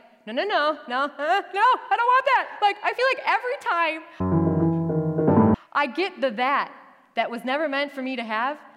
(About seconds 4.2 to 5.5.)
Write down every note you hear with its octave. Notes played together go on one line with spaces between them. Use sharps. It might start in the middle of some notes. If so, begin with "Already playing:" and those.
Already playing: F#2 F#3
E3
D#3
E3
D#3
D#3
G2 G3
A2 A3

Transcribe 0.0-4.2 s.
no, no, no, no, uh, no, I don't want that. Like, I feel like every time